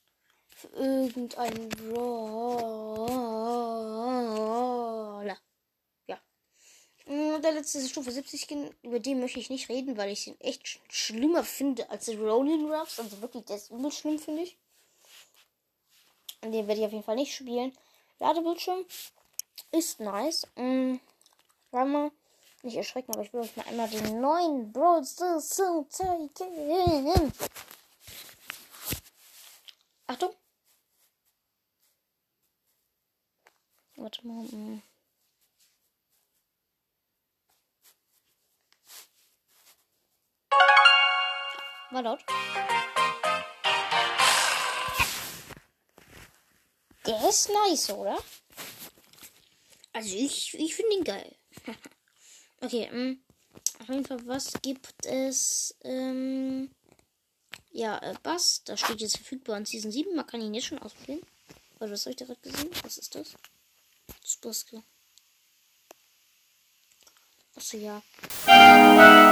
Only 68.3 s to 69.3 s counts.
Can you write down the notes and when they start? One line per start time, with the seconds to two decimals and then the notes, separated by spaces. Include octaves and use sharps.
68.48 G#3 B3 D#4 F5 G5
68.98 E5 F#5